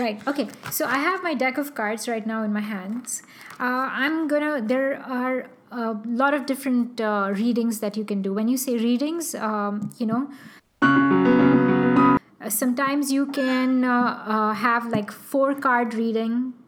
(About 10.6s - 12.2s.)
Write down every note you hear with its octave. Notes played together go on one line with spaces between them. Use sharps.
C#3 C#6 F#6
C#3
F#3
B3
C#3
C#3
F#3
B3
C#3 B5 D#6